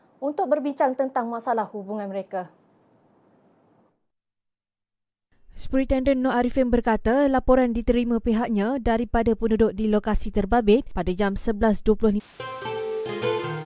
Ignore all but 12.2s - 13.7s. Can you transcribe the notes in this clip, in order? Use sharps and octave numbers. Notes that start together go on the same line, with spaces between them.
C4
G4 A4
G#3 F4
F4 A4 B4
D#3 F4